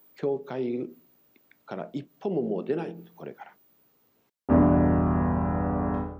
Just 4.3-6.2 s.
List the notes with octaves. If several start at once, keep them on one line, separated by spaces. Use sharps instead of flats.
G1 E2 B2 D3 D4 E5